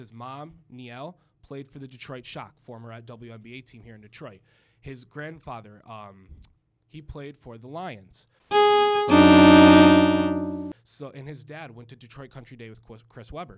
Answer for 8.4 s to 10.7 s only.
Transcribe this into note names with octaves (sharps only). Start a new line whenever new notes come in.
G#4
F#2 D4 D#4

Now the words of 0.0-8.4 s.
His mom, Niele, played for the Detroit Shock, former WNBA team here in Detroit. His grandfather, um, he played for the Lions.